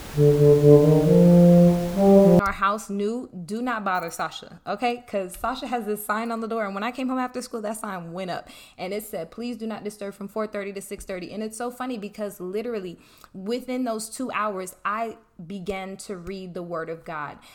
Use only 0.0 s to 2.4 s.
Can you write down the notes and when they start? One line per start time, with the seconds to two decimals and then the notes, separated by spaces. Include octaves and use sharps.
0.14 D3
0.36 D3
0.60 D3
0.82 D#3
1.04 F3
1.94 G3
2.23 F3